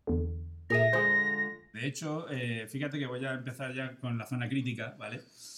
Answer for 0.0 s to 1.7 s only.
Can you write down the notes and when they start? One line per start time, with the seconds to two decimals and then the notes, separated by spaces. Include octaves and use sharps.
0.07 E2 D3
0.70 A#2 G#4 A#4 E5 A#6 D#7
0.93 D3 F3 G#3 G#4 C5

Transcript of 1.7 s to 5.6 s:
De hecho, eh, fíjate que voy a empezar ya con la zona crítica, ¿vale?